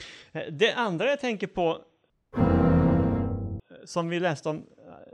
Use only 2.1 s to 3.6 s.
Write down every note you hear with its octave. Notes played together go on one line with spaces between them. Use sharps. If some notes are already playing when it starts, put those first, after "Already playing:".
F1 E2 G2 E3 A#3 C4